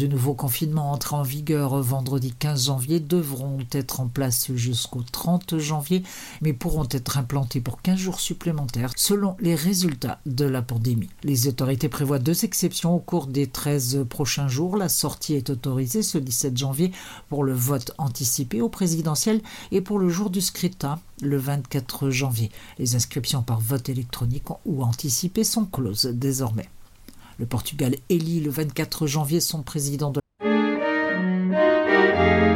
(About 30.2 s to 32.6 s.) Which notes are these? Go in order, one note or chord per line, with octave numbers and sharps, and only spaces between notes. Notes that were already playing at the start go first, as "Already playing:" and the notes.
A3 D4 G#4
D#4 A#4 D5
F#3
D#4 F4 F#4
G3 D#4 E4 F#4 G4 A#4
F2 A3 D#4 G4 G#4 F5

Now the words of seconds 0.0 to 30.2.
du nouveau confinement entrées en vigueur vendredi 15 janvier devront être en place jusqu'au 30 janvier, mais pourront être implantées pour 15 jours supplémentaires selon les résultats de la pandémie. Les autorités prévoient deux exceptions au cours des 13 prochains jours. La sortie est autorisée ce 17 janvier pour le vote anticipé au présidentiel et pour le jour du scrutin le 24 janvier. Les inscriptions par vote électronique ou anticipé sont closes désormais. Le Portugal élit le 24 janvier son président de